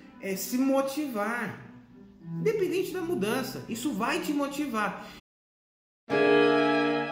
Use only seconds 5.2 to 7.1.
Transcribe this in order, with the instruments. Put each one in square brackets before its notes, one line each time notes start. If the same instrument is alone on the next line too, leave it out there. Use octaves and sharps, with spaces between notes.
[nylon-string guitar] D3 D4 G#4 [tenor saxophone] A#3 [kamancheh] E5 G#5